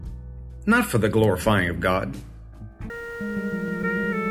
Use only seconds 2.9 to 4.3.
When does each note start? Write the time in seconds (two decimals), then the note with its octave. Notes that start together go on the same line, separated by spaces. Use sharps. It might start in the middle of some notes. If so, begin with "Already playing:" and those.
Already playing: A#4
3.21 G#3
3.37 G3
3.52 F3
3.68 F3
3.83 F#3 A#4
3.97 G#3
4.04 G3
4.13 A4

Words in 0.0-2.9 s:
not for the glorifying of God.